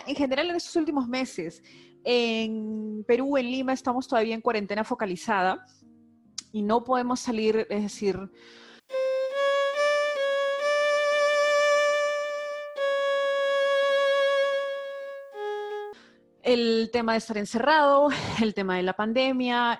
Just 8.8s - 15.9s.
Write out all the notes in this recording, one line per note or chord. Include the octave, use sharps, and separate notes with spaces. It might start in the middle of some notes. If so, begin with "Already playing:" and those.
C5
C#5
D5
C#5
D5
C#5
G#4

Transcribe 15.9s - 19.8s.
el tema de estar encerrado, el tema de la pandemia,